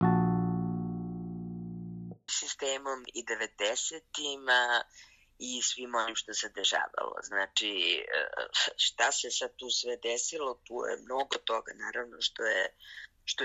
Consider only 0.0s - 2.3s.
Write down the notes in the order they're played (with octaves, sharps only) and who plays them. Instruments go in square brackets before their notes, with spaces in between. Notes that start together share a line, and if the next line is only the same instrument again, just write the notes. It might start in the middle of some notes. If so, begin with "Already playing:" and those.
[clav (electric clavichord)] A#1 F#4 A5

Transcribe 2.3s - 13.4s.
sistemom i 90-ima i svim onim što se dešavalo. Znači, e, šta se sad tu sve desilo, tu je mnogo toga, naravno, što je što